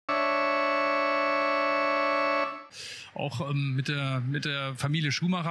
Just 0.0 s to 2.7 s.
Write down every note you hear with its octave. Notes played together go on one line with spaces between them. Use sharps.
D4 C#5 E5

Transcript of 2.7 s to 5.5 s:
Äh, auch ähm, mit der mit der Familie Schumacher.